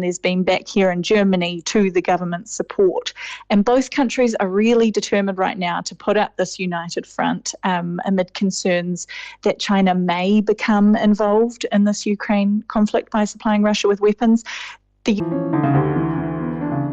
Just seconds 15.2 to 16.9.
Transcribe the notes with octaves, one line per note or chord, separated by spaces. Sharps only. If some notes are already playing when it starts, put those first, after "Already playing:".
Already playing: E3 F3
C#4
D3 D#4
C#3
D2 D3 G4
E3
E3
B3
D4
C#3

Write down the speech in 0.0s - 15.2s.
there's been back here in Germany to the government's support. And both countries are really determined right now to put up this united front um, amid concerns that China may become involved in this Ukraine conflict by supplying Russia with weapons the